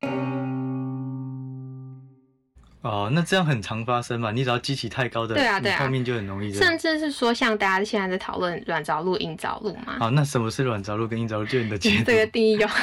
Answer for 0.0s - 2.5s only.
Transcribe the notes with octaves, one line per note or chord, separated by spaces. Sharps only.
C3 C#4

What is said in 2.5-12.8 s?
哦，那这样很常发生嘛？你只要激起太高的，对啊对啊你后面就很容易甚。至是说像大家现在在讨论软着陆、硬着陆嘛，好，那什么是软着陆跟硬着陆？就你的解读这个定义有